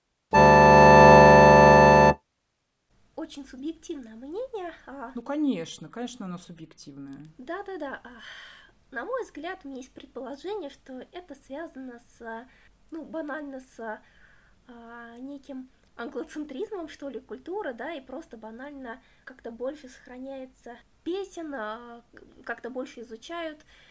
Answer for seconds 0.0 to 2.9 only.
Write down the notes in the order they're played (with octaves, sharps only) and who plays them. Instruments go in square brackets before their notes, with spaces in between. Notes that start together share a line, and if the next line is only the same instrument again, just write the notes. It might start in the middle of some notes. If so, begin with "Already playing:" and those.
[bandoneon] D2 G3 A5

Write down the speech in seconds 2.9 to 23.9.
очень субъективное мнение. А ну, конечно, конечно, оно субъективное. Да-да-да. А, на мой взгляд, у меня есть предположение, что это связано с, ну, банально с а, неким англоцентризмом, что ли, культуры, да, и просто банально как-то больше сохраняется песен, а, как-то больше изучают